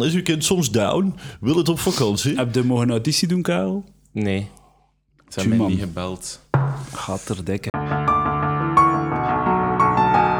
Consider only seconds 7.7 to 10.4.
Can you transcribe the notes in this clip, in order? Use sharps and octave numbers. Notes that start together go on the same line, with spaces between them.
D2
D2
D2 D6
D2
D2
E3
E3 C#6
D2
B2
B1
F#3
B1
B1 C#6
F#3 A5
B2 G#5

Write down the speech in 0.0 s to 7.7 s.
Is uw kind soms down? Wil het op vakantie? Heb je mogen auditie doen, Karel? Nee. Ze hebben mij niet gebeld. Gaat er dikke.